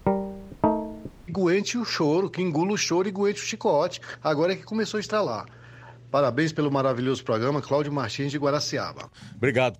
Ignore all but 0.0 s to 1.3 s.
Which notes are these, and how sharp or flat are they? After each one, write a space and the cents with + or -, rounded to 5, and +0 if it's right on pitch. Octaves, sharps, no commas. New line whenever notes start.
G3 -10 A#4 -10
A3 +5 D#4 +20 A#4 +0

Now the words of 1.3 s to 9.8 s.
aguente o choro, que engula o choro e aguente o chicote. Agora é que começou a estralar. Parabéns pelo maravilhoso programa, Cláudio Martins de Guaraciaba. Obrigado,